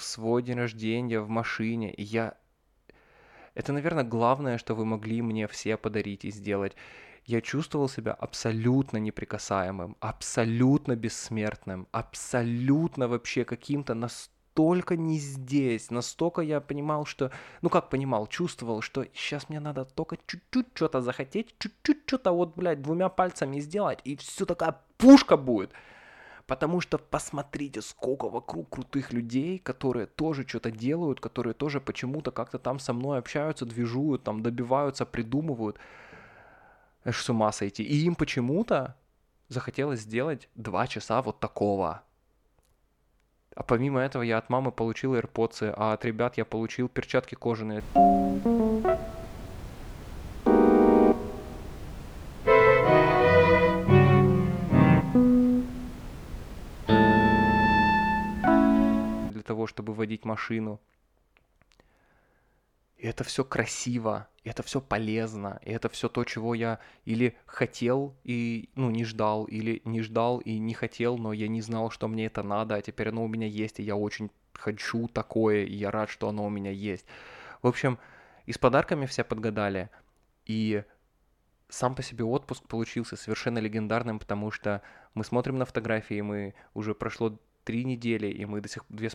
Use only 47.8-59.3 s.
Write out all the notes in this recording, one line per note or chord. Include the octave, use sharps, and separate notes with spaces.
G3 C#4 F5
A#3
A3
F#4 E5
G#3 A#3 B3 D#4 F#4 G4
C3 A4 B4 C5 E5
D#3 E4 F#4 B4 D#5
F#2 E3 B4 D#5
G2 C#3 G3 F#4
F3
F#2 A2 C3 D#3 E3
B3
D#2 A2 F3 G#3 A4 A5
A3 C#4 E4 F#5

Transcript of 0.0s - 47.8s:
свой день рождения в машине, и я... Это, наверное, главное, что вы могли мне все подарить и сделать. Я чувствовал себя абсолютно неприкасаемым, абсолютно бессмертным, абсолютно вообще каким-то настолько настолько не здесь, настолько я понимал, что, ну как понимал, чувствовал, что сейчас мне надо только чуть-чуть что-то захотеть, чуть-чуть что-то вот, блядь, двумя пальцами сделать, и все такая пушка будет. Потому что посмотрите, сколько вокруг крутых людей, которые тоже что-то делают, которые тоже почему-то как-то там со мной общаются, движуют, там добиваются, придумывают. Аж с ума сойти. И им почему-то захотелось сделать два часа вот такого. А помимо этого я от мамы получил AirPods, а от ребят я получил перчатки кожаные